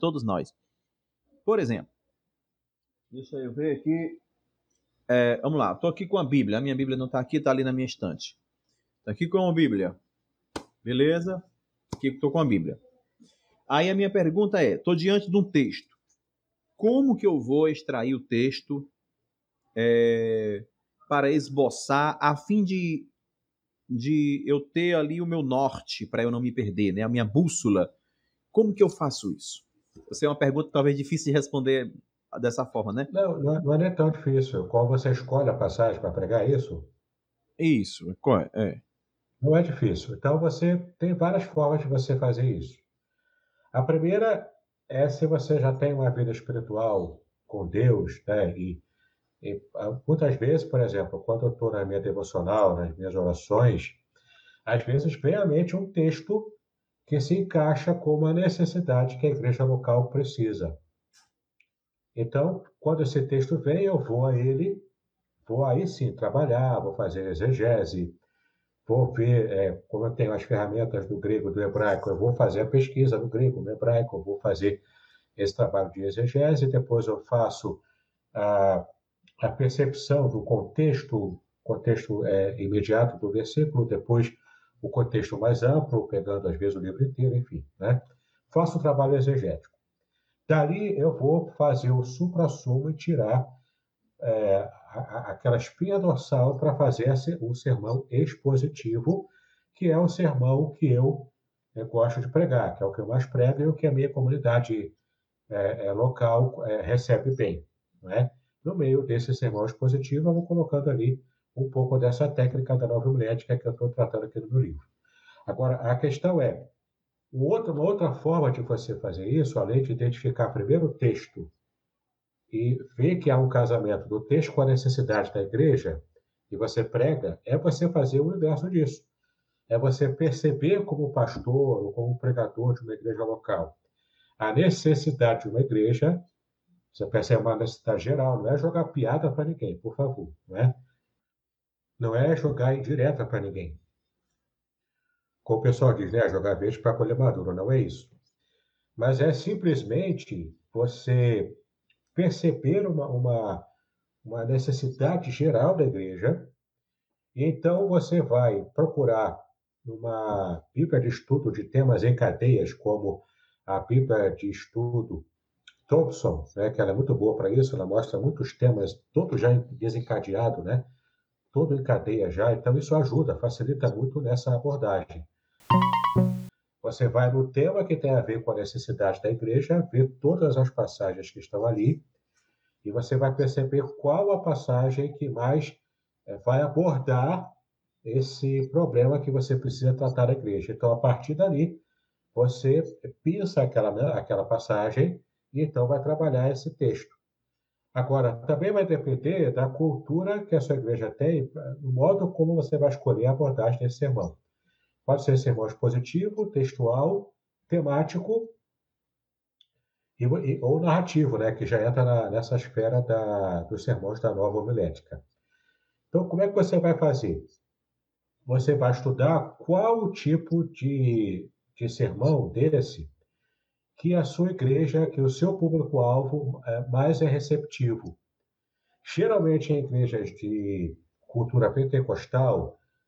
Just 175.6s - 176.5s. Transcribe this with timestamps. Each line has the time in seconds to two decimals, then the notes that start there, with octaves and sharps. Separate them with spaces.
175.70 B2 A#5 C6
175.74 F#3
175.82 B5 C#6
175.93 A#5 C6
176.04 B5 C#6
176.16 B2 F#3